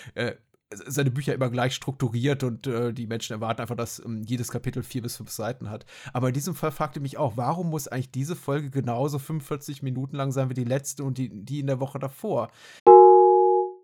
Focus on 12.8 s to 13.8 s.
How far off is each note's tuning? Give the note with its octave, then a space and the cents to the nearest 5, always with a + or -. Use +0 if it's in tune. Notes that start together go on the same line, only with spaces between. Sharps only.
F#4 +0 A#4 +0 G#5 +10